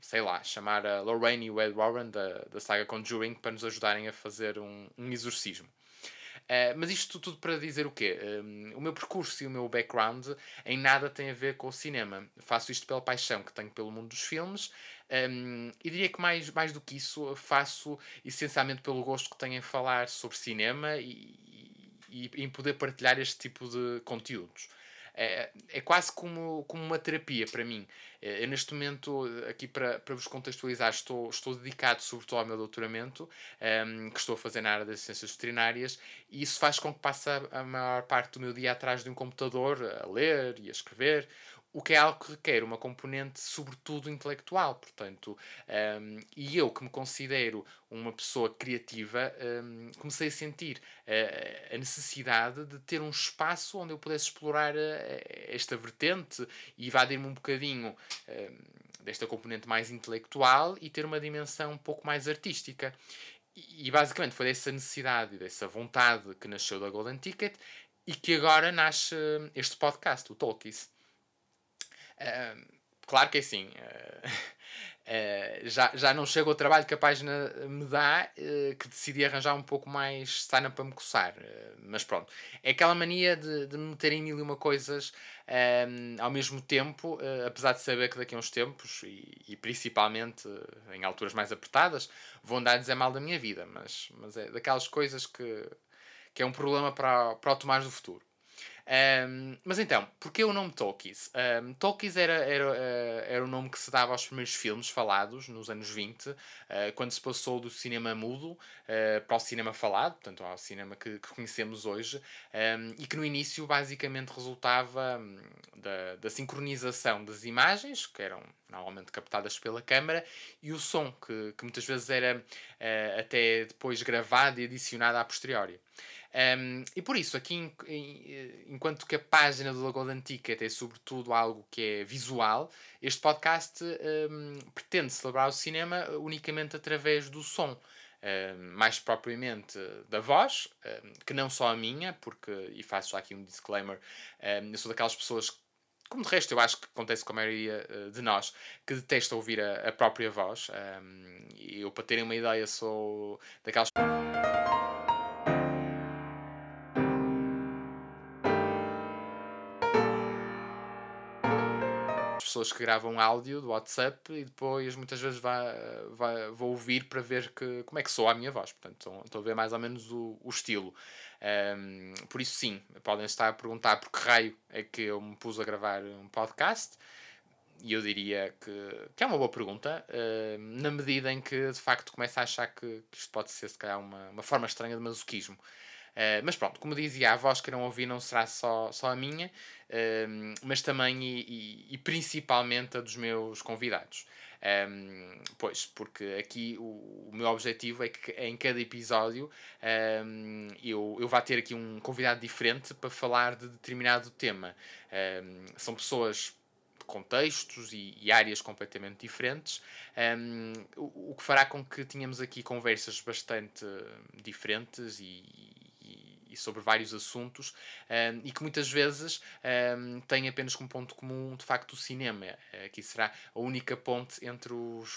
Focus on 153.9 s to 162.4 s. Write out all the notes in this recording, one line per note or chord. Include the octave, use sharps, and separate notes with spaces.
D#2 D#3 A#3 F5
F5
D#5
F5
C6
A#5
A#5
D2 D3 F3 C4 D#5
D2 C3 D#3 G3 C4
G2 D#3 A3 G4
A#4
A#1 A#2 G3 A4
A#1 A#2 G3 A#3 A#4
A4
A#4
C5
D#5
D5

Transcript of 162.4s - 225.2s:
pessoas que gravam áudio do WhatsApp e depois muitas vezes vai, vai, vou ouvir para ver que, como é que soa a minha voz. Portanto, estou a ver mais ou menos o, o estilo. Um, por isso, sim, podem estar a perguntar por que raio é que eu me pus a gravar um podcast. E eu diria que, que é uma boa pergunta, uh, na medida em que de facto começa a achar que, que isto pode ser, se calhar, uma, uma forma estranha de masoquismo. Uh, mas pronto, como dizia, a voz que não ouvi não será só, só a minha, uh, mas também e, e, e, principalmente a dos meus convidados. Um, pois, porque aqui o, o, meu objetivo é que em cada episódio um, eu, eu vá ter aqui um convidado diferente para falar de determinado tema. Um, são pessoas contextos e, e, áreas completamente diferentes, um, o, o, que fará com que tenhamos aqui conversas bastante diferentes e, e sobre vários assuntos um, e que muitas vezes um, têm apenas como ponto comum de facto o cinema. Aqui será a única ponte entre os